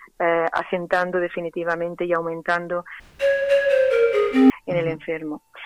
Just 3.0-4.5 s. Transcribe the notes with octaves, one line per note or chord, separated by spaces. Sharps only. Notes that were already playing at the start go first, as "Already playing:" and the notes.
C#5
C#5
C5
A#4
G#4
C4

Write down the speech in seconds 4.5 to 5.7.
en el enfermo.